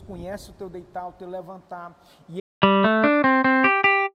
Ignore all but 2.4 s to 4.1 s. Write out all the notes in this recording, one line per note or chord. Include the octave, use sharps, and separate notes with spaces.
G3
A3
D4
C4
C4
G4
G4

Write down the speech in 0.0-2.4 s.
conhece o teu deitar, o teu levantar. E